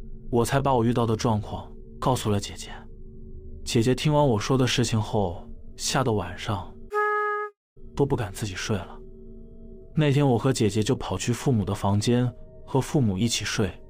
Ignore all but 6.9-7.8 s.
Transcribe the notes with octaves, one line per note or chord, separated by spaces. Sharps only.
G#4